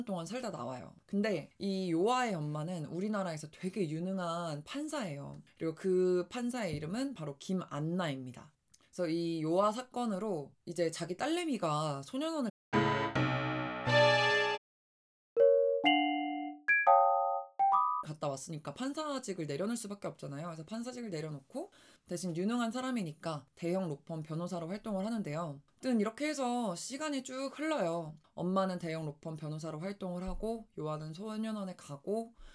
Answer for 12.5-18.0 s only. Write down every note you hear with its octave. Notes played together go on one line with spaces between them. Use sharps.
C#2 A2 C#3
B1 C3
B2 G#4 D5 A5
A#4 C#5
D4 F5 F#5 C7 F7 F#7
G#6 D7
C#5 F5 G5 A5 D#6
G5
B5 D6 D#6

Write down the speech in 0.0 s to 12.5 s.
동안 살다 나와요. 근데 이 요아의 엄마는 우리나라에서 되게 유능한 판사예요. 그리고 그 판사의 이름은 바로 김안나입니다. 그래서 이 요아 사건으로 이제 자기 딸내미가 소년원을